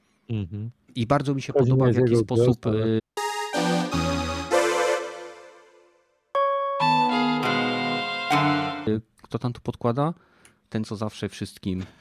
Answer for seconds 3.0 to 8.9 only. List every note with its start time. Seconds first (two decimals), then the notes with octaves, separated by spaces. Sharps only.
3.17 G#4 A#5
3.53 F3 B3 D4 G5
3.91 E2 C#4 D#6
4.51 F4 A4 B4 C5 D5
6.35 C#5 C#6
6.80 D#3 B3 A5 B5
7.12 G#4 F5
7.43 B2 G#3 C5 F5
8.30 F#2 D3 F#5 E6 F#6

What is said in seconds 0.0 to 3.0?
Mhm. I bardzo mi się Chodzi podoba, w jaki sposób.